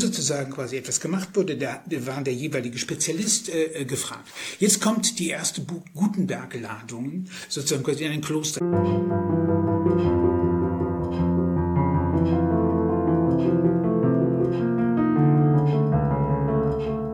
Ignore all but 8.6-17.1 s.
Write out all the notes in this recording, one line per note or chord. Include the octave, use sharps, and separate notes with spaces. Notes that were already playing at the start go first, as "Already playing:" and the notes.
Already playing: F3
G2
G2
G2
E3
G2
G2
F3
F2
F3
F3
F3
F3
F2
F2
F3
F2
C#3
F2
E3
F4
A3
A3
F4
E3
C3
F3
F3
A3
C3
F3
F3
A#3
A#3
D#4
D3
D3
C#3
A3
C#2
C#3
C#3
A3
A3
A3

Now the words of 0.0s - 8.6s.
sozusagen quasi etwas gemacht wurde, da war der jeweilige Spezialist äh, gefragt. Jetzt kommt die erste Gutenberg-Ladung sozusagen quasi in ein Kloster